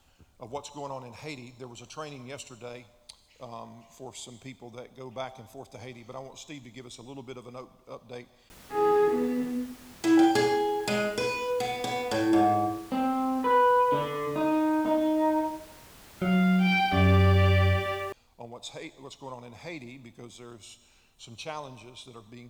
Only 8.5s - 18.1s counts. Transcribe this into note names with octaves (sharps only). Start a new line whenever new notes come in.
G#4
B3
E4
G5
G#4
G#3
B4
B3
B3
A2
G#2
C4
B4
D3
D#4
D#4
F#3 F5
G5
F#2 G4 D5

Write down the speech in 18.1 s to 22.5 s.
on what's, ha- what's going on in Haiti because there's some challenges that are being